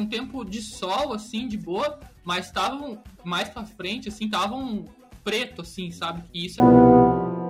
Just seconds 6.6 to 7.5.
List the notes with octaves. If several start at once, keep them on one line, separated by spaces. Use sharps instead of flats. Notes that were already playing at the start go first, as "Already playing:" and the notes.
Already playing: C2 B2 F3 G3 B3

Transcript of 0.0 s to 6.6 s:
um tempo de sol, assim, de boa, mas estavam mais pra frente, assim, estavam preto, assim, sabe, e isso